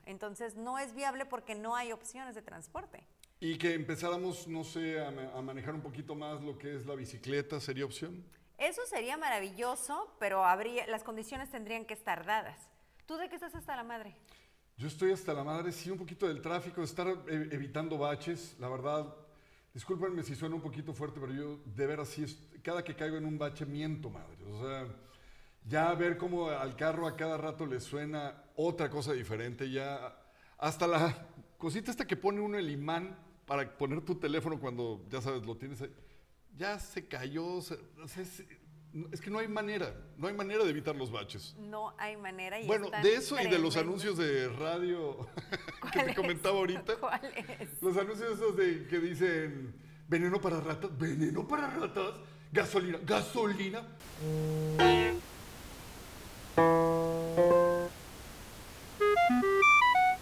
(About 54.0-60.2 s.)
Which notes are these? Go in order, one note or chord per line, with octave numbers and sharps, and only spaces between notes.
D#3
E2 A3 F4 A#4 F#5
E3
F3
C5
G#4
F5
B3
G4
D6
B5
F#5